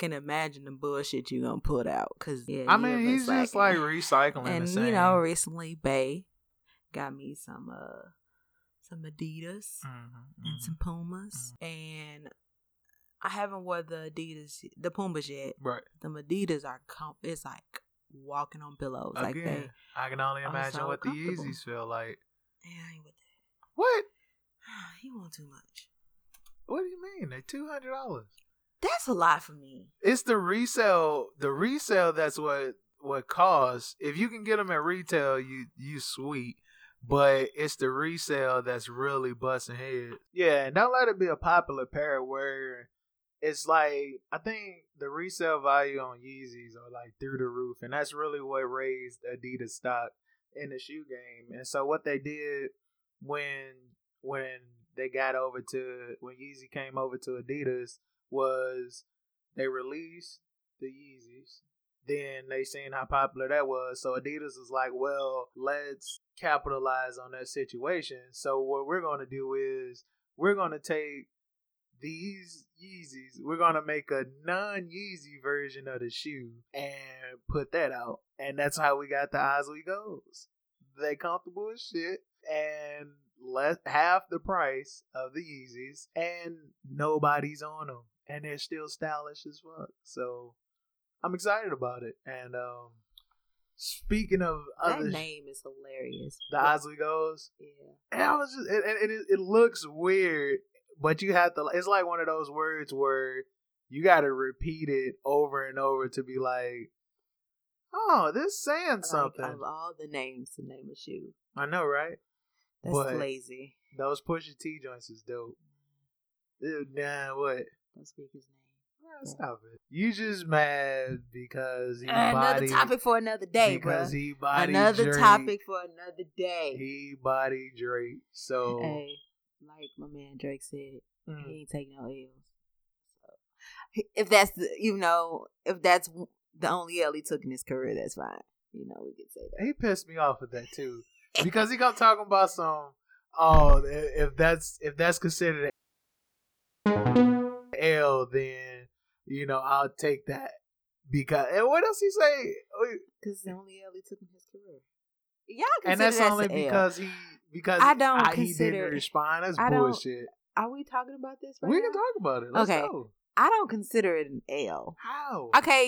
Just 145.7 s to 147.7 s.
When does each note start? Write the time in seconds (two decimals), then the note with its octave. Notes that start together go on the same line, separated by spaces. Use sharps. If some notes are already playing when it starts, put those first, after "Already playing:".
146.86 G#3
146.96 G#2
147.05 B2
147.15 B3